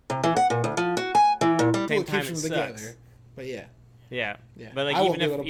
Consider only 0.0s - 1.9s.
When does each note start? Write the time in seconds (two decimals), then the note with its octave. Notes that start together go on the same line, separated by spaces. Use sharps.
0.10 C3
0.23 E3
0.36 F#5
0.50 A#2
0.64 D2
0.77 F3
0.97 F#4
1.15 G#5
1.41 E3
1.59 A#2
1.74 G3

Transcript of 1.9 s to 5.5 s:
the cool. same It keeps time, them it sucks. together. But yeah, Yeah. Yeah. But like I won't even be if able to